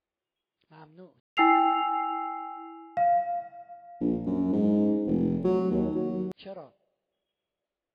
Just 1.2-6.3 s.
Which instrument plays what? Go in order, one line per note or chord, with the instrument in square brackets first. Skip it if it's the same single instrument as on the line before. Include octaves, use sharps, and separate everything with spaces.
[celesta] E4 G5 G#5 E6 C7 F7
F5
[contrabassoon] A#1
F#2
G#2
F1
F#3
D#2
F#3